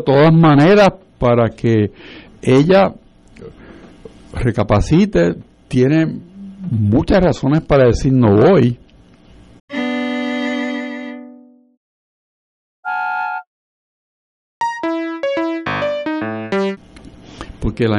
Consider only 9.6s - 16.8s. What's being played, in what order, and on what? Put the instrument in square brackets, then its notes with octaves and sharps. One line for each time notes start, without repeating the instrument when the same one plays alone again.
[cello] B3 D4
[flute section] F#5 G#5 A5 F6
[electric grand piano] A#5
E4
C#5
E4
G1
D5
D#4
A2
G3